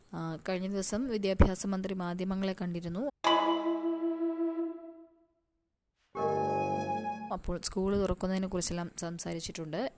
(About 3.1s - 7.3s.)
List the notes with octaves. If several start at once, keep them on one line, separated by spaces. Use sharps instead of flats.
G#3 E4 B5
G1 F#3 A3 G4 A#4 D#5 G#5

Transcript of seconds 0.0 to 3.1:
കഴിഞ്ഞ ദിവസം വിദ്യാഭ്യാസ മന്ത്രി മാധ്യമങ്ങളെ കണ്ടിരുന്നു.